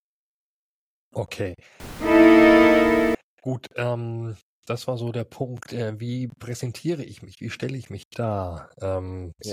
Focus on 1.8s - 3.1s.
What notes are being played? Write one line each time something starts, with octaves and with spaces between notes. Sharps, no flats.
A#3 D#4 E4 A4 A#4